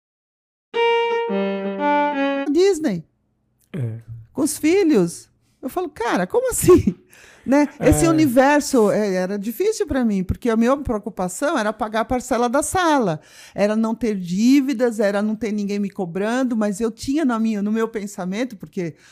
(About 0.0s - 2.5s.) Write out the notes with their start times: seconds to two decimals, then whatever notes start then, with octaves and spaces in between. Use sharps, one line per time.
0.75 A#4
1.30 G3
1.80 D4
2.16 C#4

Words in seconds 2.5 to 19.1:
Disney. É. Com os filhos. Eu falo, cara, como assim? Né? Esse é. universo é, era difícil para mim, porque a minha preocupação era pagar a parcela da sala, era não ter dívidas, era não ter ninguém me cobrando, mas eu tinha na minha, no meu pensamento, porque